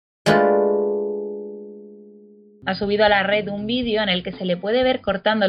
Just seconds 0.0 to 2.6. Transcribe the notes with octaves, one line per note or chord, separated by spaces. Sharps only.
G#3 A3 D4 F4 G4 B4